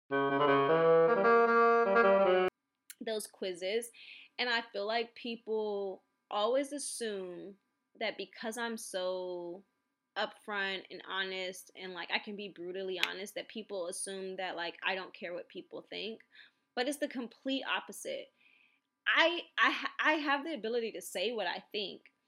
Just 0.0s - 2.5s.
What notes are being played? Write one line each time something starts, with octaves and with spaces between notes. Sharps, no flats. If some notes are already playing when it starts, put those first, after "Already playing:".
C#3
C#3
D3
C#3
E3
A#3
G3
A#3
A#3
G3
A#3
G3
G3
F#3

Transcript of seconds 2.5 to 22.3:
those quizzes. And i feel like people always assume that because i'm so upfront and honest and like i can be brutally honest that people assume that like i don't care what people think. But it's the complete opposite I I I have the ability to say what I think,